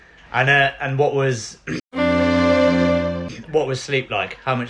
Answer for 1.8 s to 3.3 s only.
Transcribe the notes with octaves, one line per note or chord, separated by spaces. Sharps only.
F2 C4 D4 C5 D5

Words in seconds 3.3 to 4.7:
what was sleep like? How much